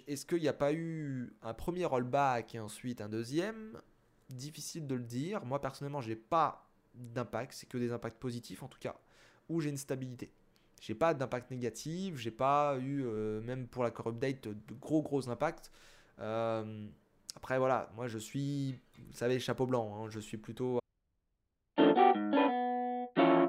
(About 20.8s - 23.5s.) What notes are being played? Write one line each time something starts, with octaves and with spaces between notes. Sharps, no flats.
D3 D#3 F3 A3 C#4 D4
B3 F#4 G4
G#2
C#4 D4 B4
B3
E3 F3 C#4 E4 F4 C#5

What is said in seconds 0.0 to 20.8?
est-ce qu'il n'y a pas eu un premier rollback et ensuite un deuxième? Difficile de le dire. Moi, personnellement, j'ai pas d'impact, c'est que des impacts positifs en tout cas, où j'ai une stabilité. J'ai pas d'impact négatif, j'ai pas eu, euh, même pour l'accord update, de gros gros impacts. Euh, après voilà, moi je suis, vous savez, chapeau blanc, hein, je suis plutôt